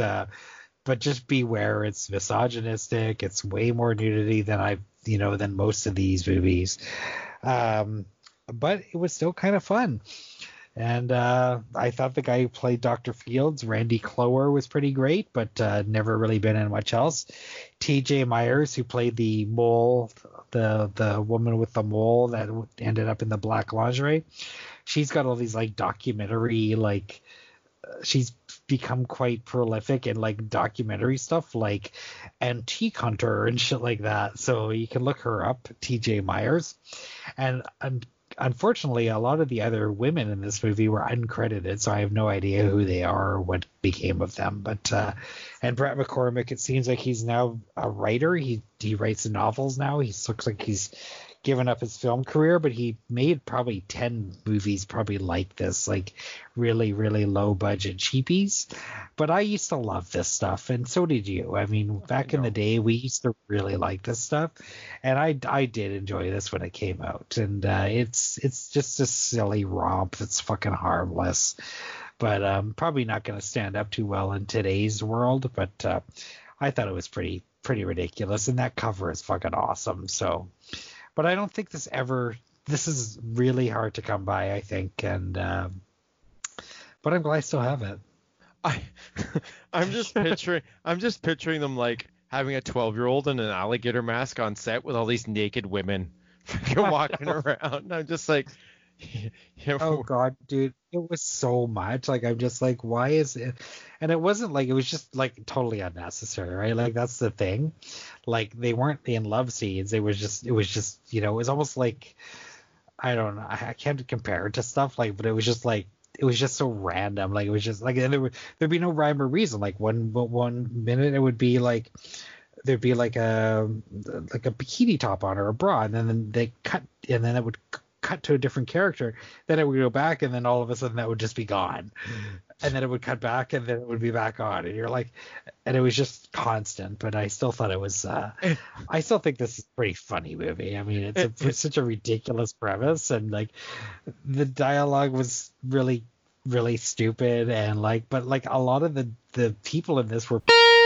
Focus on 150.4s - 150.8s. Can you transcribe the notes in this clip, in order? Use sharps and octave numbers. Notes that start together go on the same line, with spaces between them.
A#4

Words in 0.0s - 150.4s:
uh but just beware it's misogynistic it's way more nudity than I've you know than most of these movies um but it was still kind of fun. And uh, I thought the guy who played Dr. Fields, Randy Clower, was pretty great, but uh, never really been in much else. T.J. Myers, who played the mole, the the woman with the mole that ended up in the black lingerie, she's got all these like documentary like uh, she's become quite prolific in like documentary stuff like Antique Hunter and shit like that. So you can look her up, TJ Myers. And, and unfortunately, a lot of the other women in this movie were uncredited, so I have no idea who they are or what became of them. But uh, and Brett McCormick, it seems like he's now a writer. He he writes novels now. He looks like he's given up his film career, but he made probably 10 movies probably like this, like really, really low budget cheapies. But I used to love this stuff, and so did you. I mean, back I in the day, we used to really like this stuff, and I, I did enjoy this when it came out. And uh, it's it's just a silly romp that's fucking harmless, but um, probably not going to stand up too well in today's world. But uh, I thought it was pretty pretty ridiculous, and that cover is fucking awesome. So but I don't think this ever. This is really hard to come by, I think, and um, but I'm glad I still have it. I I'm just picturing I'm just picturing them like having a 12 year old in an alligator mask on set with all these naked women walking around. I'm just like, oh god, dude, it was so much. Like I'm just like, why is it? And it wasn't like it was just like totally unnecessary, right? Like that's the thing. Like they weren't in love scenes. It was just, it was just, you know, it was almost like I don't know. I, can't compare it to stuff like, but it was just like it was just so random. Like it was just like and there would there'd be no rhyme or reason. Like one one minute it would be like there'd be like a like a bikini top on or a bra, and then they cut, and then it would cut to a different character, then it would go back, and then all of a sudden that would just be gone, and then it would cut back, and then it would be back on, and you're like, and it was just constant. But I still thought it was, uh, I still think this is a pretty funny movie. I mean, it's, a, it's such a ridiculous premise, and like the dialogue was really really stupid and like but like a lot of the the people in this were